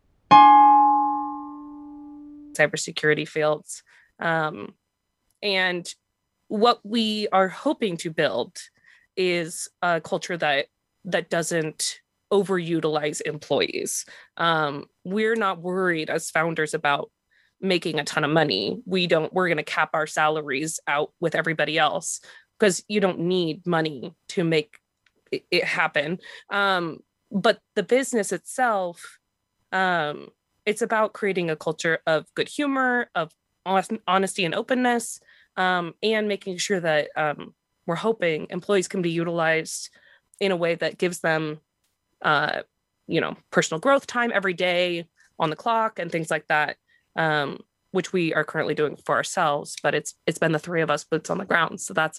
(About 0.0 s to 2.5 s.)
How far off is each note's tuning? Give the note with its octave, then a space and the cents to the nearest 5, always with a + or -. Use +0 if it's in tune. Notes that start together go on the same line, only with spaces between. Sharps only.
D4 +0 G#5 +10 C6 +25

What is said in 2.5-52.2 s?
cybersecurity fields. Um, and what we are hoping to build is a culture that that doesn't overutilize employees. Um, we're not worried as founders about making a ton of money. We don't, we're going to cap our salaries out with everybody else because you don't need money to make it, happen. Um, but the business itself, um, it's about creating a culture of good humor, of honesty and openness, um, and making sure that um, we're hoping employees can be utilized in a way that gives them, uh, you know, personal growth time every day on the clock and things like that, um, which we are currently doing for ourselves. But it's it's been the three of us boots on the ground, so that's